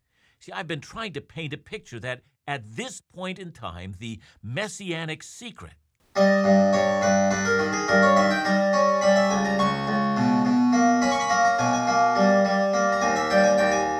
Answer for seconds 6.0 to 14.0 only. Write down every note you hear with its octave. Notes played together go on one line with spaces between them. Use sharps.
G3 D#5
G2
G2 C#5
G2 B4
G2 B4
A#4
D#3
G#4
G2 A#4
C#5
D#3 E5
G5
G3 A#5
C#4
G3 B5
E5
C#2 G#5
A#5
C#2 C#6
C#2
B2
B2
A#3
C#4 B5
C#6
B5
A#3 A#5
A#5
B2 G#5
G#5
A#3
G3
G3
A#3
A#5
D#2 G#5
E5
G3 G5
G#5
D#2 G5
G#5